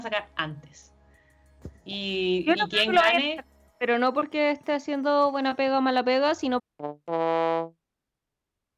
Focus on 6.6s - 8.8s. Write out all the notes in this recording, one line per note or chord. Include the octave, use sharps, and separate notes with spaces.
D3
E3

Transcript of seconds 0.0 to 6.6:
sacar antes. Y, y quien gane pero no porque esté haciendo buena pega o mala pega, sino